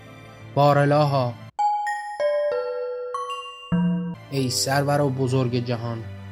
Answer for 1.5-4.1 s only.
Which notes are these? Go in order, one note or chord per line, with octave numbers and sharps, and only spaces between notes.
G#5
A#6
D5
B4
C#6
F7
F3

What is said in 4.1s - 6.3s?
ای سرور و بزرگ جهان